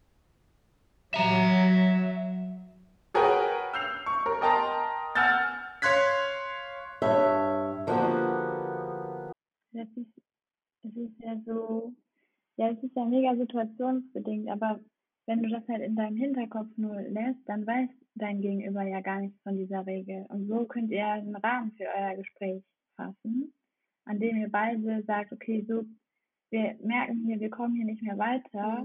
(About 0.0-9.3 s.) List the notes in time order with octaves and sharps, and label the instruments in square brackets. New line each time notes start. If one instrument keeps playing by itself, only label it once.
[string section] F#3 [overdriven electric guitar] E5 A#5
[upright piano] F#4 G#4 A#4 B4 C#5 G5
E6 G6 C7 F7
C#6
A#4
A#4 D#5 G5 A5 A#5 C6
F#5 G#5 E6 F6 G6 A6
[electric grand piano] C#5 F5 C6 F#6 G#6 B6
[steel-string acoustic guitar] G2 C#5 E5
D3 F3 A#3 B3 F#4 G4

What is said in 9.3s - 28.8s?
Das ist, das ist ja so, ja, es ist ja mega situationsbedingt, aber wenn du das halt in deinem Hinterkopf nur lässt, dann weiß dein Gegenüber ja gar nichts von dieser Regel. Und so könnt ihr einen Rahmen für euer Gespräch fassen, an dem ihr beide sagt, okay, so, wir merken hier, wir kommen hier nicht mehr weiter.